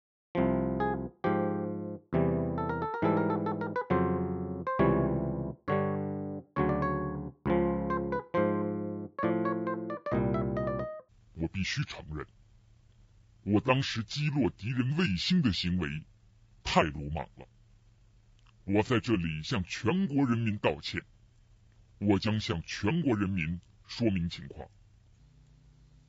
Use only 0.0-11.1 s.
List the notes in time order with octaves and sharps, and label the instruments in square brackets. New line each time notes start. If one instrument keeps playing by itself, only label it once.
[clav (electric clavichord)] C2 C3 F3
G#4
G#2 F3 G4
E2 C3 E3 G3
A4
A#4
A4
A#4
G#2 E3 G3 A4
A#4
A4
A4
A#4
B4
F2 C#3 F#3 C5
C5
C#2 C3 E3 G3 C#5
G2 D3 G3 C#5
D2 C#3 F#3 C#5
D5
C#5
C#2 C#3 F3
C5
B4
G#2 F3 C5
C#5
A2 F3 D5
C#5
C5
D5
D5
C2 A#2 G3 D#5
E5
D#5
D5
D#5